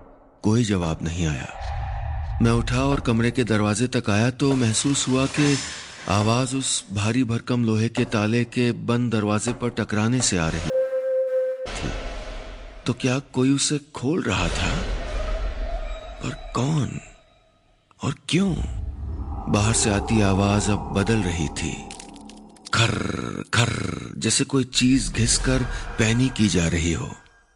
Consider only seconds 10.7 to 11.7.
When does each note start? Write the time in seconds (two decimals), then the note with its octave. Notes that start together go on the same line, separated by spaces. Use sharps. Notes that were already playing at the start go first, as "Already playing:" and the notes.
Already playing: C5
11.26 C5